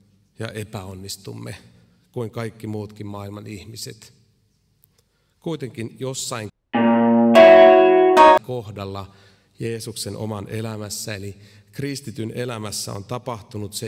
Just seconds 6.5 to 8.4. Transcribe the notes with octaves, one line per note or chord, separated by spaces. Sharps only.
A#2
E4 F#4 C#5
D#4 C#5